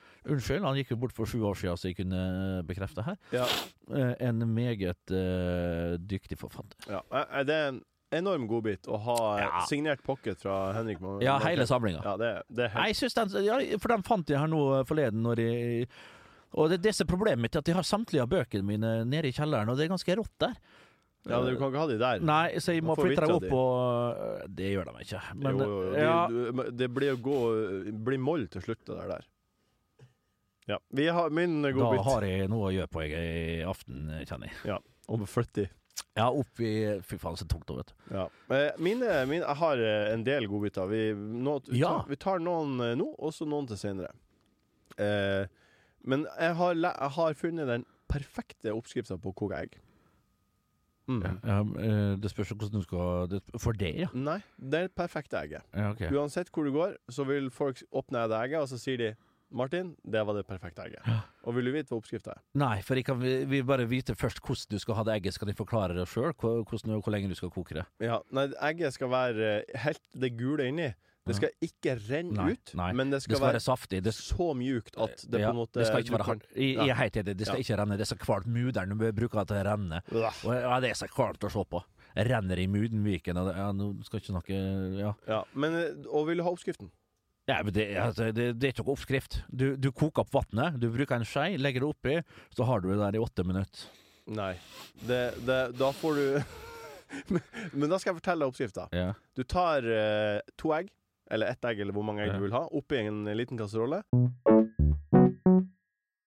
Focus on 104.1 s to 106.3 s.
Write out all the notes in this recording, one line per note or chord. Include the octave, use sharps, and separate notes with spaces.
B2
A3 E4 A4 C#5
D2
C#3 F#3 B3 F#4
F#3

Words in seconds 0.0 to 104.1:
Unnskyld, han gikk jo bort for sju år siden, så jeg kunne bekrefte her. Ja. Eh, En meget uh, dyktig forfatter. Ja. Eh, Det er en enorm godbit å ha eh, Ja. signert pocket fra Henrik. Ja, hele samlinga. Ja, det, det Nei, helt jeg synes den, ja, for den fant jeg her nå forleden når jeg Og det, det som er problemet mitt, er at jeg har samtlige av bøkene mine nede i kjelleren, og det er ganske rått der. Ja, men du kan ikke ha de der. Nei, så jeg må flytte dem opp de. og Det gjør de ikke. Men jo, jo, jo. ja, Det, det blir å gå blir moll til slutt, det der. Ja. Vi har min da har jeg noe å gjøre på jeg i aften, kjenner jeg. Ja. Om å flytte i. Ja, opp i Fy faen, så tungt, det, vet du. Ja. Eh, Mine, mine, jeg har eh, en del godbiter. Vi, nå, vi, Ja. vi tar noen eh, nå, og så noen til senere. Eh, men jeg har, jeg har funnet den perfekte oppskrifta på å koke egg. Mm. Ja, ja, det spørs hvordan du skal det, For det, ja. Nei, det er det perfekte egget. ja okay. Uansett hvor du går, så vil folk åpne det egget, og så sier de Martin, det var det perfekte egget. Og vil du vite hva oppskrifta er? Nei, for jeg kan vi, bare vite først hvordan du skal ha det egget. Skal de forklare det sjøl? Hvor, hvor lenge du skal koke det? Ja, nei, egget skal være eh, helt det gule inni. Det skal ikke renne Nei, ut, nei. men det skal, være saftig. Det, så mjukt at det ja, på en måte det skal ikke være hardt. Jeg, jeg Ja. er helt enig. Det skal Ja. ikke renne. Det er så muderen du bruker det til å renne. Og, ja, det er så kvalmt å se på. Renner i Mudenviken og ja, Nå skal jeg ikke snakke Ja. Ja, men, eh, og vil du ha oppskriften? Ja, men det, altså, det, det er ikke noe oppskrift. Du, du koker opp vannet, du bruker en skje, legger det oppi, så har du det der i åtte minutter. Nei. Det, det, da får du men, men da skal jeg fortelle deg oppskrifta. Ja. Du tar eh, to egg, eller ett egg, eller hvor mange egg du vil ha, oppi en liten kasserolle.